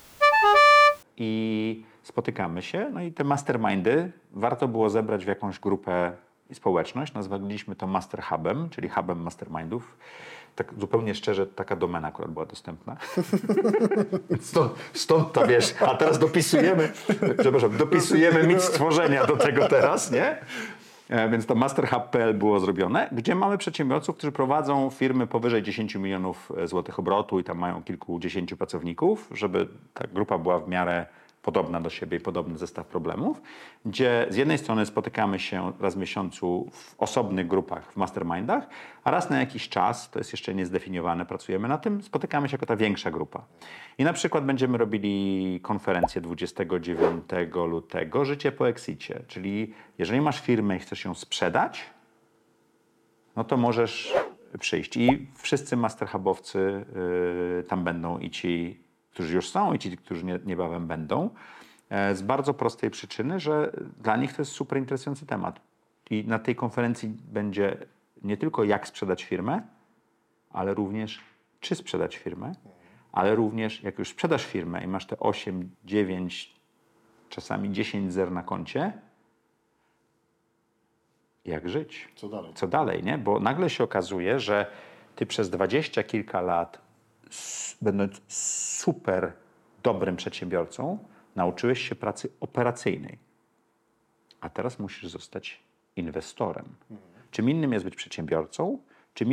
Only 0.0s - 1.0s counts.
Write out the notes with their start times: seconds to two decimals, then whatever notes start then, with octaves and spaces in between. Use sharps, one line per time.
0.22 D5
0.32 A5
0.43 G#4
0.54 D5